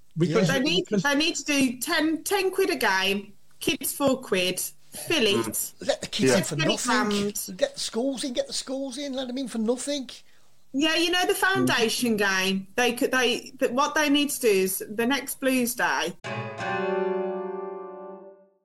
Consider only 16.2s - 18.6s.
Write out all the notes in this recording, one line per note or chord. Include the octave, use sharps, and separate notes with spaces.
A2 F3 G#3
F#3 G3 D4 F4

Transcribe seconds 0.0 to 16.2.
Because, They need because they need to do 10, 10 quid a game, kids four quid, fill it. Mm. Let the kids Yeah. in for Get it nothing. Get the schools in, get the schools in, let them in for nothing. Yeah, you know the foundation game. They could they but what they need to do is the next Blues Day.